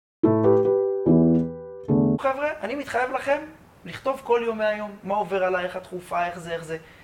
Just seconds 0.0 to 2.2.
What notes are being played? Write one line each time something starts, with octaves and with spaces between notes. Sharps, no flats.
A2 A3 E4 A4
G4 B4
G4 B4
E2 E3 B3 E4
E2 D3 A3 D4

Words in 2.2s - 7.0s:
חבר'ה, אני מתחייב לכם לכתוב כל יום מהיום, מה עובר עליי, איך התכופה, איך זה, איך זה.